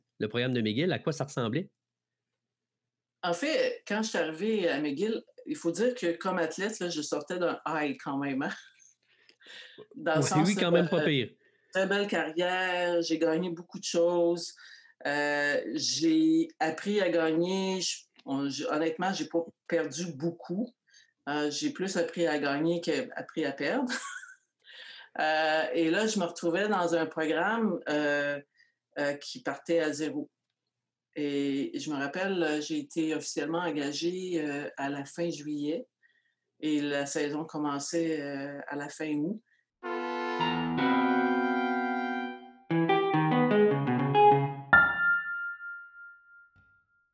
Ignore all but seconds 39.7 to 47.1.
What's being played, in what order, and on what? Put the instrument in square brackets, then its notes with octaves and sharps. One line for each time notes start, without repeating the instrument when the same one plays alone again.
[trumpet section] B3 F4 A4
[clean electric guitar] E2 A#5
[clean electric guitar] B3 C4 F#4 [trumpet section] F5 G5
[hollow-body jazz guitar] E3
G4
D#3
B3
G#3
C#3
B2
C#3
G#4
C#3
[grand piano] F6 A6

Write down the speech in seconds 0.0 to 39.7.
le programme de McGill, à quoi ça ressemblait? En fait, quand je suis arrivé à McGill, il faut dire que comme athlète, je sortais d'un high quand même. Hein. Dans oui, quand même pas pire. très belle carrière, j'ai gagné beaucoup de choses. Euh, j'ai appris à gagner. honnêtement, je n'ai pas perdu beaucoup. Euh, j'ai plus appris à gagner qu'appris à perdre. Euh, et là, je me retrouvais dans un programme euh, euh, qui partait à zéro. Et je me rappelle, j'ai été officiellement engagée à la fin juillet et la saison commençait à la fin août.